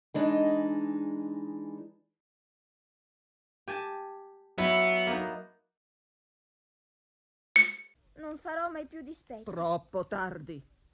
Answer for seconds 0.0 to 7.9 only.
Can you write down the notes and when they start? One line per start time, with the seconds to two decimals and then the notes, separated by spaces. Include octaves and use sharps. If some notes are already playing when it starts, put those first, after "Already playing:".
0.14 E3 G#3 D4 D#4
3.68 G4 G#5 A5
4.58 F#3 B3 E4 E5
5.07 A#3 B3 D#4
7.56 C#7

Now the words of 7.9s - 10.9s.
Non farò mai più dispetti. Troppo tardi.